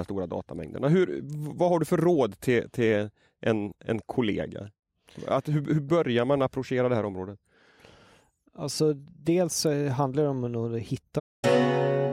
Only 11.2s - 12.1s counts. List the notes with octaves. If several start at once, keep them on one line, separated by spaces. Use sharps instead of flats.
C#3 F#3 B3